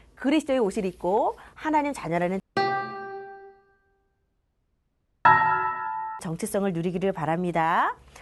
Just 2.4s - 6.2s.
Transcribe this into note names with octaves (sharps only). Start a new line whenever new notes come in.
G4
A5 B5 E6 F6 G#6 A#6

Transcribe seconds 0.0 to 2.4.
그리스도의 옷을 입고 하나님 자녀라는